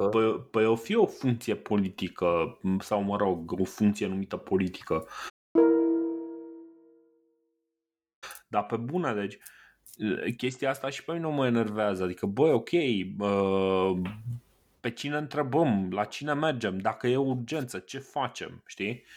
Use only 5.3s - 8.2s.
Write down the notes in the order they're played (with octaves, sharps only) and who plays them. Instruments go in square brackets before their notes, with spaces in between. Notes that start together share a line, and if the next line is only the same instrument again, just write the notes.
[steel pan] E4 A#4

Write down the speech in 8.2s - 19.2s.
Dar pe bună, deci chestia asta și pe mine nu mă enervează. Adică, băi, ok, uh, pe cine întrebăm, la cine mergem, dacă e urgență, ce facem, știi?